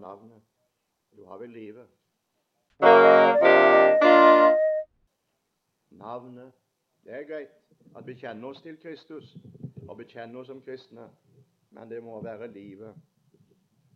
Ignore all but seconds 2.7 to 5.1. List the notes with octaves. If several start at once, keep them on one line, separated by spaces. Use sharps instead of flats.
C#3 F#3 A#3 D#5
E5
D#5
C#5
D5
C3 F3 A#3 D4 G4 D#5
E5
D#5
A#3 D4 F4